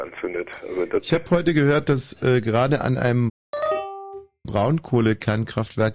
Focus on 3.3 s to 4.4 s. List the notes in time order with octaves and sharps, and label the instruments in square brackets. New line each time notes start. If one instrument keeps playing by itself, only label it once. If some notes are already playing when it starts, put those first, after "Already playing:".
[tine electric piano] D5
D#5
G4